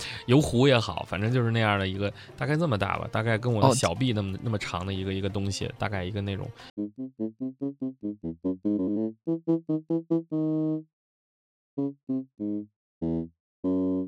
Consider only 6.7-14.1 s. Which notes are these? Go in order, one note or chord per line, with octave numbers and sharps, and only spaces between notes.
G#2
C3
A2
C3
C#3
C3
G#2
E2
F#2
G#2
F#2
G#2
A2
E3
E3
D#3
E3
E3
D#3
C#3
C3
G#2
E2
F#2